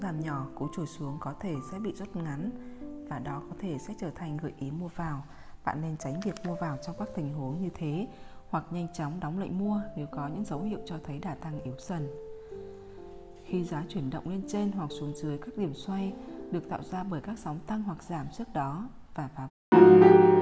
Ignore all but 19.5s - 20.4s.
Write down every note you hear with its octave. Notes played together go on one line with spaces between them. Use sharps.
G#2 F3 F#4
G4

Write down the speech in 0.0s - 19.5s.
giảm nhỏ, cú trồi xuống có thể sẽ bị rút ngắn và đó có thể sẽ trở thành gợi ý mua vào. Bạn nên tránh việc mua vào trong các tình huống như thế hoặc nhanh chóng đóng lệnh mua nếu có những dấu hiệu cho thấy đà tăng yếu dần. Khi giá chuyển động lên trên hoặc xuống dưới các điểm xoay được tạo ra bởi các sóng tăng hoặc giảm trước đó và phá